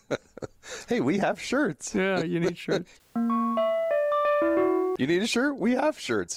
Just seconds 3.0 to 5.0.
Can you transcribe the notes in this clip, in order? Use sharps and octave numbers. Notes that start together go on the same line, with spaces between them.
A#3
C#6
E5
D5
D6
D5
E4
F#4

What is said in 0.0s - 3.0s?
Hey, we have shirts. yeah, you need shirts.